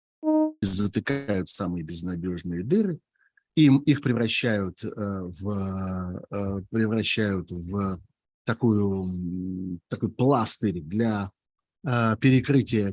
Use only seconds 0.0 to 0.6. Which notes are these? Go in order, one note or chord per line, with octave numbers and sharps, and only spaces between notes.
D#4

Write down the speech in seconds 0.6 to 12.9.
затыкают самые безнадежные дыры, им их превращают в превращают в такую такой пластырь для перекрытия